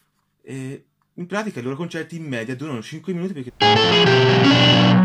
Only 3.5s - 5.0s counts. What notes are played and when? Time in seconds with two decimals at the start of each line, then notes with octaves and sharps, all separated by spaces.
3.62 A2 G#4
3.76 A4
3.83 F3
3.92 G#4
4.06 B2 G4
4.29 F#3
4.44 C#4
4.50 B2 D4
4.72 F#3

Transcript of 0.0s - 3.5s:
E in pratica i loro concerti in media durano 5 minuti perché